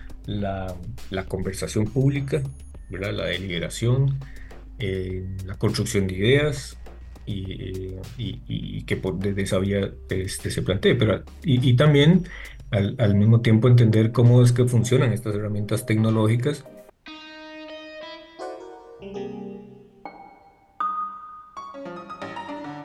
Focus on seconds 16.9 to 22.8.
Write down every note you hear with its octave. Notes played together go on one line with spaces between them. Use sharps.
D#4
D#5
E4
E4 F#4 A4 C5 D5 F#5
A#4
C2 G3 G#3
C3 G3 A#3 G4 G#4
G5
D#6
C#6
C#4
F3
D#6
D#6
A1
A#5
D4
D3